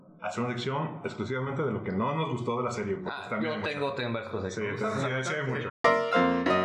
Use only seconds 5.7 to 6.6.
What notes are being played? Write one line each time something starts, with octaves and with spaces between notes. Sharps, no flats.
A#4 D5 E5 A#5 C6 D6
F2 A#3 C5 F5 E6
F#2 D#5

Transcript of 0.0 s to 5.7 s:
hacer una sección exclusivamente de lo que no nos gustó de la serie. porque ah, también yo tengo, tengo varias cosas Sí, ahí. sí, sí, sí, hay mucho.